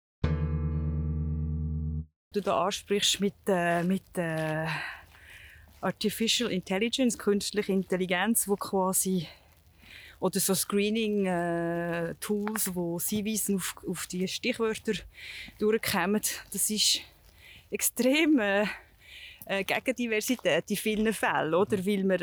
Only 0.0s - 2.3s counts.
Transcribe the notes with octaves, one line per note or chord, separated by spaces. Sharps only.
D#2 D3 E3